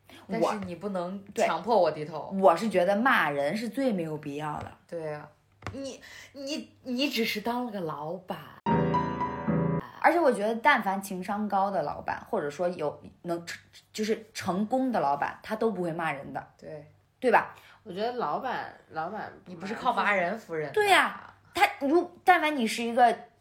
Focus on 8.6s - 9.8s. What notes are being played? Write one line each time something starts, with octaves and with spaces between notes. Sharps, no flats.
E2 C#3 E3 G3 A#5
B5
B5
E2 C#3 E3 G3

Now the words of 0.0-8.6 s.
但是你不能强迫我低头。我是觉得骂人是最没有必要的。对呀、你你你只是当了个老板，